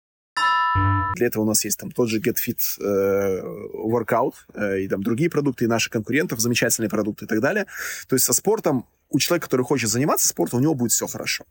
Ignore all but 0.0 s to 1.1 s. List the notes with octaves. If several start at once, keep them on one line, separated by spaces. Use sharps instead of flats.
B5 E6 A6
G2